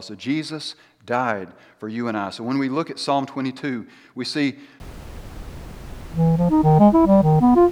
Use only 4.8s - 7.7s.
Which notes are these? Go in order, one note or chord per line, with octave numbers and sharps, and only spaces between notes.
E3
F3
D#4
D#3
G#3
E4
G3
D#3
B3
F4